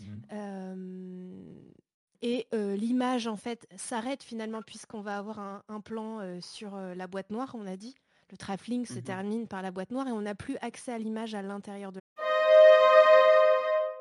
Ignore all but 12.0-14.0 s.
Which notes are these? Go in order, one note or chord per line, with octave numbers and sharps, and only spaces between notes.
C5 D#5